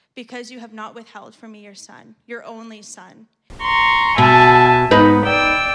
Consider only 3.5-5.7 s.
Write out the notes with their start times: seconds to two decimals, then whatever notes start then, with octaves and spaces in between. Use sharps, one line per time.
3.63 A#5 C6 C#6
4.18 B2 E5 G#5 A5
4.91 G#2 B3 D#4 B4
5.25 D5 G5 E6